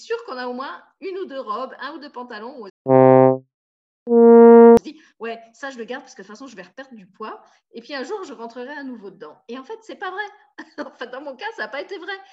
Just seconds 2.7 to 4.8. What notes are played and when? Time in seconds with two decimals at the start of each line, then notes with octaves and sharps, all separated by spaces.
2.89 C3
4.09 A#3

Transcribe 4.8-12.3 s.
se dit Ouais, ça, je le garde parce que de toute façon, je vais reperdre du poids. Et puis un jour, je rentrerai à nouveau dedans. Et en fait, c'est pas vrai. enfin, dans mon cas, ça n'a pas été vrai.